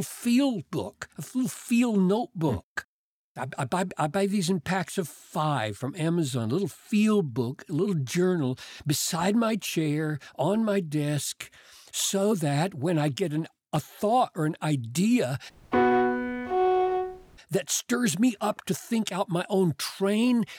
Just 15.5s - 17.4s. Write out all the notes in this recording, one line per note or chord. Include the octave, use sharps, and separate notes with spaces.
B3 F#4
F#4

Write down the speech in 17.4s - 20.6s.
that stirs me up to think out my own train,